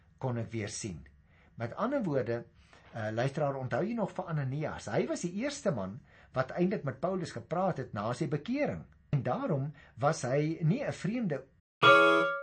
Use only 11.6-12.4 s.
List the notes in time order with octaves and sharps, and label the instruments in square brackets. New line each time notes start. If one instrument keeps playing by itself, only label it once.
[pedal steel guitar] E3 G#4 C#6 [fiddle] C#5 [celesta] D6 F6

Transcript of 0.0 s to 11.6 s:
kon ek weer sien. Met ander woorde, uh, luisteraar, onthou jy nog van Ananias? Hy was die eerste man wat eintlik met Paulus gepraat het na sy bekering. En daarom was hy nie 'n vreemde